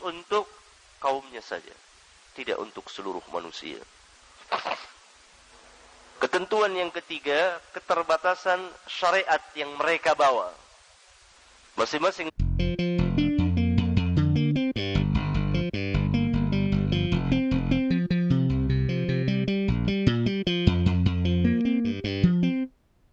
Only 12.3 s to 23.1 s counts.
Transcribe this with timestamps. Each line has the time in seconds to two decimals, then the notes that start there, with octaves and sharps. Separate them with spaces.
12.39 F1
12.59 F3
12.79 F3
12.98 F1
13.18 D4
13.38 F2
13.57 A#3
13.77 F2
13.96 F2
14.17 D3
14.35 A#3
14.56 C4
14.76 G2
14.95 G1
15.14 G1
15.34 G1
15.54 F3
15.73 G2
15.94 G1
16.14 A#3
16.33 G1
16.52 G3
16.72 G1
16.92 F3
17.12 F1
17.32 C4
17.51 F1
17.71 C4
17.90 F3
18.10 F3
18.30 C3
18.49 C2
18.69 C3
18.89 F3
19.08 C3
19.28 G3
19.48 G3
19.68 A#1
19.88 G3
20.07 A#2
20.26 G3
20.47 F3
20.67 F2
20.86 F2
21.06 F2
21.25 F3
21.45 A#3
21.65 C4
21.84 G2
22.04 G2
22.23 F3
22.43 C4